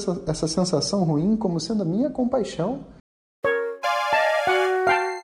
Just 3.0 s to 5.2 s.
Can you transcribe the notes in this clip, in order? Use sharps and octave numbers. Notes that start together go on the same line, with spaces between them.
A#4 C#5
D5 F5 G#5 C6
D#5 A5
F#4 F#5
F5 G5 A5 C7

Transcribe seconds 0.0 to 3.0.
essa, sensação ruim como sendo a minha compaixão